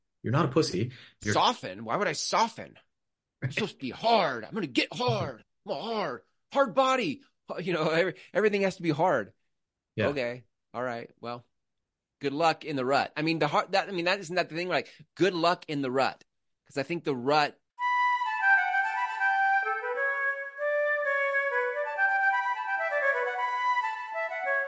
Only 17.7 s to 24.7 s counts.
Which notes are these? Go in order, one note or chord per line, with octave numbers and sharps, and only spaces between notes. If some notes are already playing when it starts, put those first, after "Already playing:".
B5
A5
G5
F#5
G5
A5
B5
A5
G5
A4
B4
C#5
D5
C#5
B4
D5
A5
G5
G5
G5
B5
B5
A5
G5
E5
D5
C#5
B4
F#5
B5
A5
A5
E5
F#5
C#5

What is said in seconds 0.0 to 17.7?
you're not a pussy. You're... Soften. Why would I soften? I'm supposed to be hard. I'm going to get hard. I'm hard, hard body. You know, every, everything has to be hard. Yeah. Okay. All right. Well, good luck in the rut. I mean, the heart that, I mean, that isn't that the thing, like good luck in the rut. Cause I think the rut